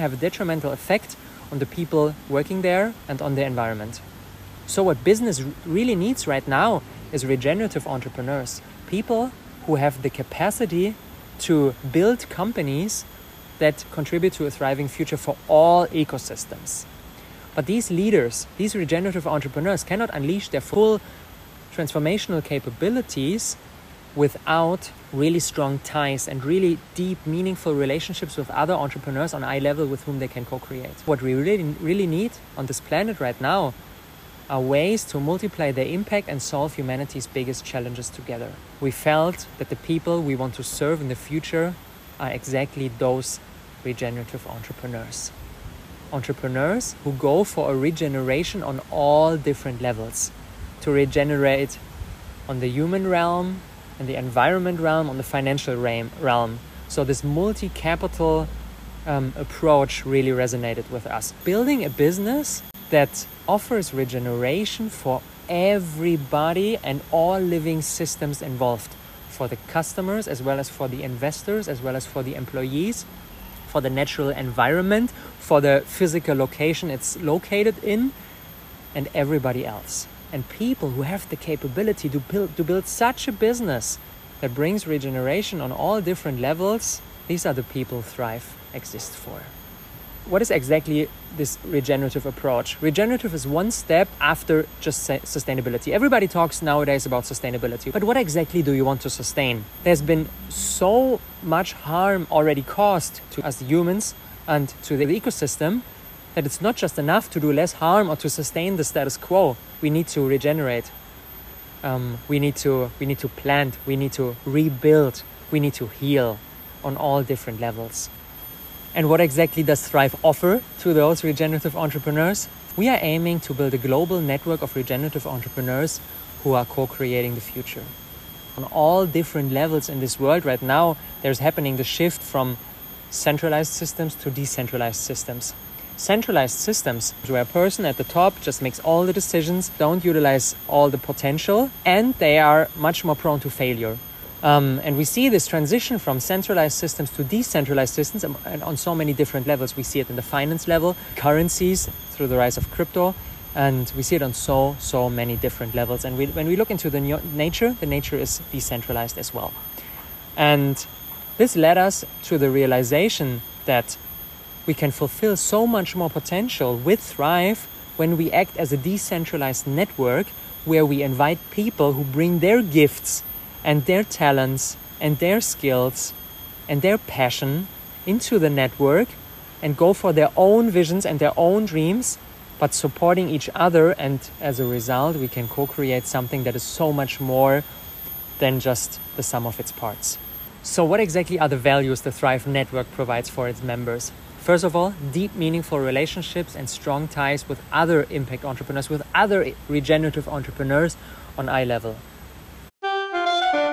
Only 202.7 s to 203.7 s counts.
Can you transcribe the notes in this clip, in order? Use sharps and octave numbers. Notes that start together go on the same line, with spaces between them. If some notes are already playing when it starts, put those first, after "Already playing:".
G4
F4
F5
F#5
D4